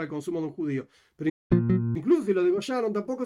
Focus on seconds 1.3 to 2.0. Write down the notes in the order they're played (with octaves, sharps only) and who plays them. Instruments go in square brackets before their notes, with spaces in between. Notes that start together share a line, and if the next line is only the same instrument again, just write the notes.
[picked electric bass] A#2 F3
F#3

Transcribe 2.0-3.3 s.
incluso si lo degollaron, tampoco